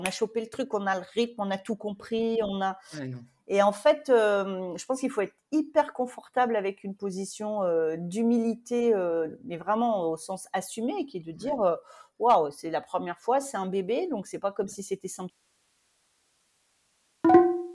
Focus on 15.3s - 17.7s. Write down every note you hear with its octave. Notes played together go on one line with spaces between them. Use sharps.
E4 F4 F#5